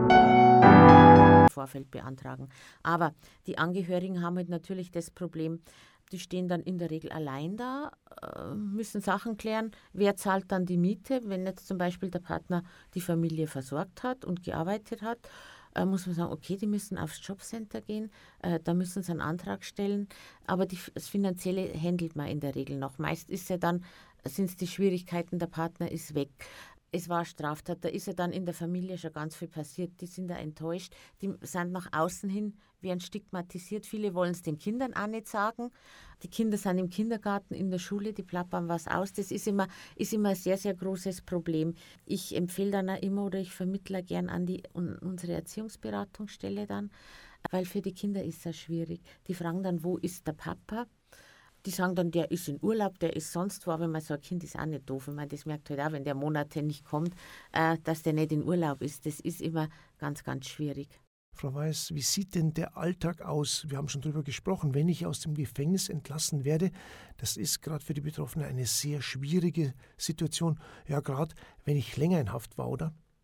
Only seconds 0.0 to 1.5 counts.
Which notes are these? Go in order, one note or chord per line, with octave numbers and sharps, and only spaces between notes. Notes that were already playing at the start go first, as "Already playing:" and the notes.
Already playing: B2 F#3 A3
F#5
G2 E3 G3 B3 D4 G5
G#5
G#5